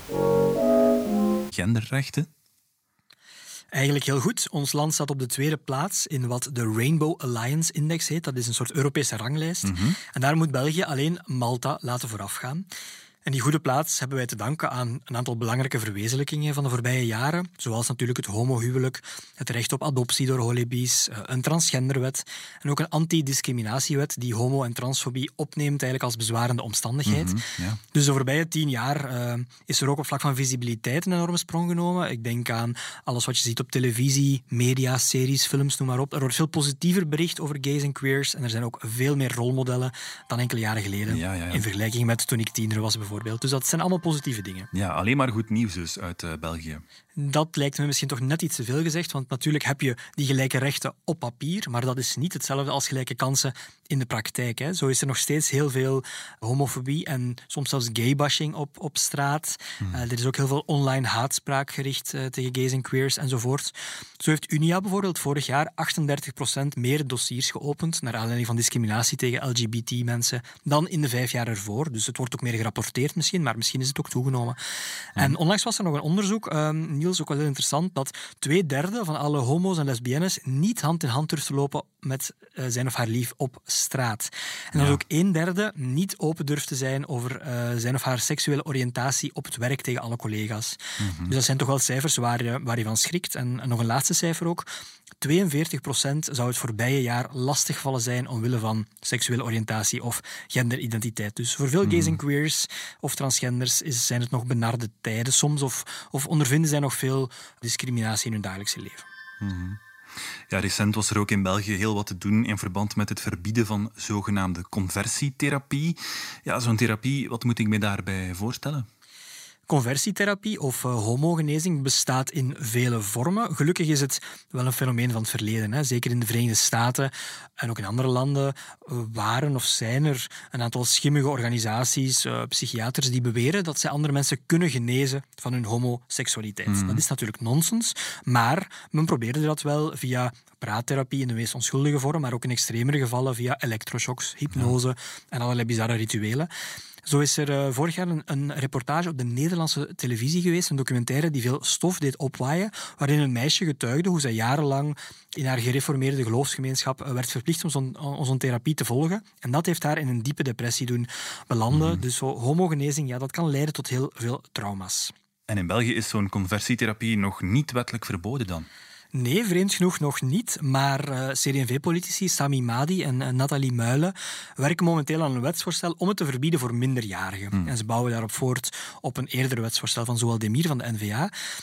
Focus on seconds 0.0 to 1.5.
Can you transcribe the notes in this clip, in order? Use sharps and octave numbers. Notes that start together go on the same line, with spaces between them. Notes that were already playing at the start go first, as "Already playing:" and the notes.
F#1 C#4 A#4
B3 D4 G#4 C#5 D#5 E5
G#3 C4 F4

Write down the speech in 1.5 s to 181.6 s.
genderrechten? Eigenlijk heel goed. Ons land staat op de tweede plaats in wat de Rainbow Alliance Index heet. Dat is een soort Europese ranglijst. Mm -hmm. En daar moet België alleen Malta laten voorafgaan. En die goede plaats hebben wij te danken aan een aantal belangrijke verwezenlijkingen van de voorbije jaren, zoals natuurlijk het homohuwelijk, het recht op adoptie door holibies, eh, een transgenderwet en ook een antidiscriminatiewet die homo- en transfobie opneemt eigenlijk als bezwarende omstandigheid. Mhm, ja. Dus de voorbije tien jaar eh, is er ook op vlak van visibiliteit een enorme sprong genomen. Ik denk aan alles wat je ziet op televisie, media, series, films, noem maar op. Er wordt veel positiever bericht over gays en queers en er zijn ook veel meer rolmodellen dan enkele jaren geleden. Ja, ja, ja. In vergelijking met toen ik tiener was bijvoorbeeld. Dus dat zijn allemaal positieve dingen. Ja, alleen maar goed nieuws dus uit eh, België. Dat lijkt me misschien toch net iets te veel gezegd, want natuurlijk heb je die gelijke rechten op papier, maar dat is niet hetzelfde als gelijke kansen in de praktijk. Hè. Zo is er nog steeds heel veel homofobie en soms zelfs gaybashing op, op straat. Eh, er is ook heel veel online haatspraak gericht eh, tegen gays en queers enzovoort. Zo heeft Unia bijvoorbeeld vorig jaar 38% meer dossiers geopend naar aanleiding van discriminatie tegen LGBT-mensen dan in de vijf jaar ervoor. Dus het wordt ook meer gerapporteerd misschien, maar misschien is het ook toegenomen. En onlangs was er nog een onderzoek, ehm, Niels, ook wel heel interessant, dat twee derde van alle homo's en lesbiennes niet hand in hand durft te lopen met eh, zijn of haar lief op straat. En dat Ja. ook een derde niet open durft te zijn over eh, zijn of haar seksuele oriëntatie op het werk tegen alle collega's. Dus dat zijn toch wel cijfers waar je, waar je van schrikt. En, en nog een laatste cijfer ook. 42% zou het voorbije jaar lastigvallen zijn omwille van seksuele oriëntatie of genderidentiteit. Dus voor veel gays en queers of transgenders is, zijn het nog benarde tijden soms of, of ondervinden zij nog veel discriminatie in hun dagelijkse leven. Ja, recent was er ook in België heel wat te doen in verband met het verbieden van zogenaamde conversietherapie. Ja, zo'n therapie, wat moet ik me daarbij voorstellen? Conversietherapie of uh, homogenezing bestaat in vele vormen. Gelukkig is het wel een fenomeen van het verleden. Hè. Zeker in de Verenigde Staten en ook in andere landen uh, waren of zijn er een aantal schimmige organisaties, uh, psychiaters, die beweren dat zij andere mensen kunnen genezen van hun homoseksualiteit. Dat is natuurlijk nonsens, maar men probeerde dat wel via praattherapie in de meest onschuldige vorm, maar ook in extremere gevallen via elektroshocks, hypnose en allerlei bizarre rituelen. Zo is er uh, vorig jaar een, een, reportage op de Nederlandse televisie geweest, een documentaire die veel stof deed opwaaien, waarin een meisje getuigde hoe zij jarenlang in haar gereformeerde geloofsgemeenschap werd verplicht om zo'n, om zo'n therapie te volgen. En dat heeft haar in een diepe depressie doen belanden. Mm. Dus zo homogenezing, ja, dat kan leiden tot heel veel trauma's. En in België is zo'n conversietherapie nog niet wettelijk verboden dan? Nee, vreemd genoeg nog niet. Maar uh, CD&V-politici Sami Madi en uh, Nathalie Muilen werken momenteel aan een wetsvoorstel om het te verbieden voor minderjarigen. Hmm. En ze bouwen daarop voort op een eerder wetsvoorstel van Zoal Demir van de NVA.